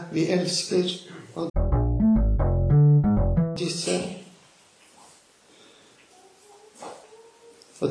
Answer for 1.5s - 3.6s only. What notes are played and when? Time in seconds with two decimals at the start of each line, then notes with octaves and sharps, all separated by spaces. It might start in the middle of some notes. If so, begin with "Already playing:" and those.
1.56 E1
1.72 A#1
2.00 A3
2.16 G#1
2.39 F1
2.70 D3
3.04 G#2
3.17 F1
3.37 E3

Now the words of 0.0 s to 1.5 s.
vi elsker av